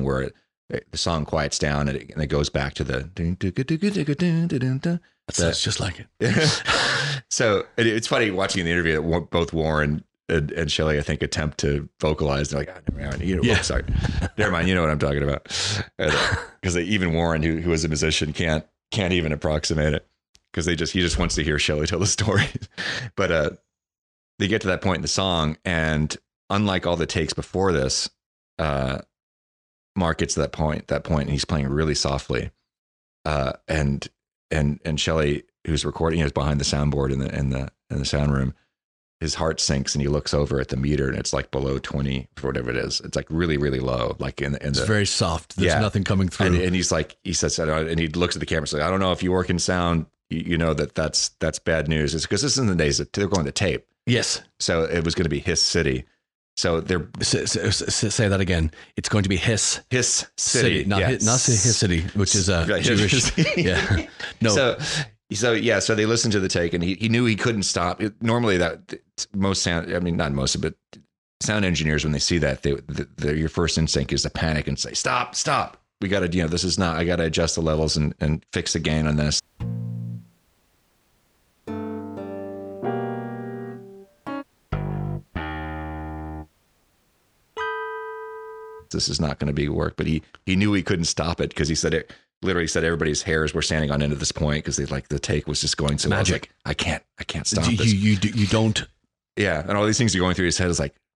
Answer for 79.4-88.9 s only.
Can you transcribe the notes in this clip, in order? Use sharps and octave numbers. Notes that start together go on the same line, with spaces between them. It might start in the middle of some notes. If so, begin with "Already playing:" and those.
A#2 F3
G2 A3
G3
B2 A#3 G4
C#4 D#4
G1
D#2
A4 B5 D#6 G6